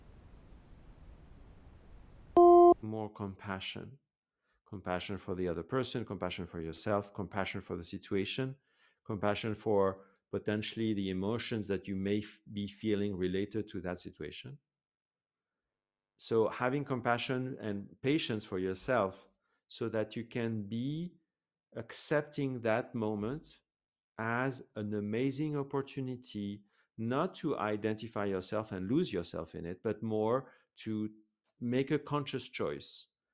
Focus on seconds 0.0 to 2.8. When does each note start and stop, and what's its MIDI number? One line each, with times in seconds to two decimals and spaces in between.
2.37 2.72 65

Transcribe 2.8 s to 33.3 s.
more compassion compassion for the other person, compassion for yourself, compassion for the situation, compassion for potentially the emotions that you may f- be feeling related to that situation. So, having compassion and patience for yourself so that you can be accepting that moment as an amazing opportunity not to identify yourself and lose yourself in it, but more to make a conscious choice